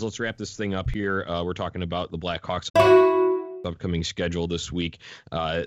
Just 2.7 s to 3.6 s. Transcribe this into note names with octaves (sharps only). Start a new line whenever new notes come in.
E4 F#4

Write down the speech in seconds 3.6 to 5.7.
upcoming schedule this week. Uh,